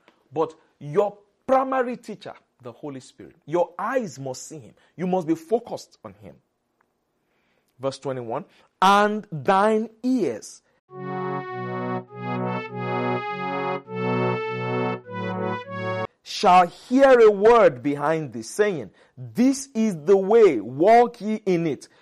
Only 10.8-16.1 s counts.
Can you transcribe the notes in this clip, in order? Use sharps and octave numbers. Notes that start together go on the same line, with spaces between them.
C#3 F#3 F#4
B2 F#3
B2 F#3 G#4
A4
B2 F#3 G#4
C#3 F#3
B2 F#3 A4
B2 F#3
A2 F#3 B4
B4
A2 F#3 C#5